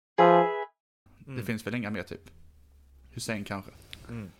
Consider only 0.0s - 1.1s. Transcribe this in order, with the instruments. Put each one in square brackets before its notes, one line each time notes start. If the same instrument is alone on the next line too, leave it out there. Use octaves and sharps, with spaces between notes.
[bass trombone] F3 [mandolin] G#4 B4 E5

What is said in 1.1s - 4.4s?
Mm. Det finns väl inga mer typ. Hussein kanske.